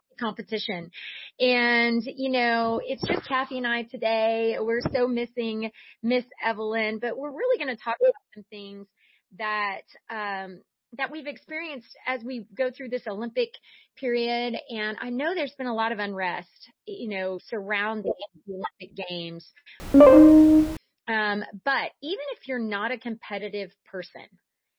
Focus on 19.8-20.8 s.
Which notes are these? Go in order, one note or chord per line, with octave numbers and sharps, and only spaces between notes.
C#4
D5
C5
D#4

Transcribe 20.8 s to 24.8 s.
Um, but even if you're not a competitive person,